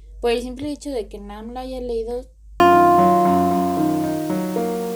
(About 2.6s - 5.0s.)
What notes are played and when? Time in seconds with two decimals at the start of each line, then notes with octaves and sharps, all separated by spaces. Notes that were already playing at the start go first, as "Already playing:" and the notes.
Already playing: F#2 F4
2.72 D#3
2.98 F#3
3.25 F#2
3.50 F#2
3.77 D#3
4.03 D#4
4.30 F#3
4.56 A#3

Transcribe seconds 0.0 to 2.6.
por el simple hecho de que Nam lo haya leído,